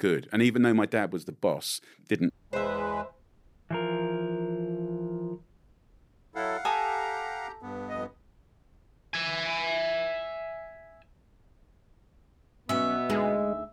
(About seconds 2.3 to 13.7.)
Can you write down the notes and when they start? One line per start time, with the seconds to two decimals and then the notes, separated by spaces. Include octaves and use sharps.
2.53 E2 G#3 B4 C5 E5
3.70 E3 F3 A#4
6.36 F#3 E4 A4 F5 F#5
6.65 G4 A4 G#5 A#5 D#6
7.62 G2 B3
7.89 F2 D#5
9.14 E5 G#5
12.69 B2 F#3 B3 C#4 E5
13.10 D2 G#3 D#4 G#4